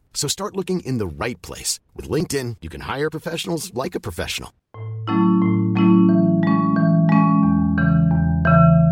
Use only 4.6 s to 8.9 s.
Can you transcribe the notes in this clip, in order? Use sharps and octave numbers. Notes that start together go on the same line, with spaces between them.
A2
F#3 A3 C#4 E4
A2
F#3 A3 C#4 E4
E3
G#3 C#4
E3
G#3 C#4
E2
C#3 E3
E2
C#3 E3